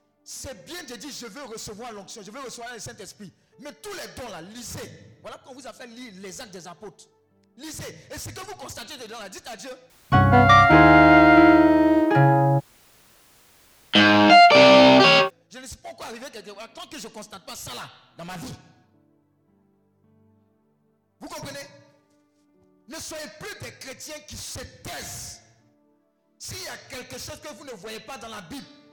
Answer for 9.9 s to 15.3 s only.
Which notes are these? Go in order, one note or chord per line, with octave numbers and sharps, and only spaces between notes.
C2 G2 C#4 F#5 C#6
B3 F5
D6 A#6
D#2 D#4 E4 G#4 C5
E4
C#3 G#4
G#2
F5
C3 D5
G4 C#5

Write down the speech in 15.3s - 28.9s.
je ne sais pas pourquoi arriver quelque part tant que je ne constate pas ça là dans ma vie. Vous comprenez? Ne soyez plus des chrétiens qui se taisent. S'il y a quelque chose que vous ne voyez pas dans la Bible,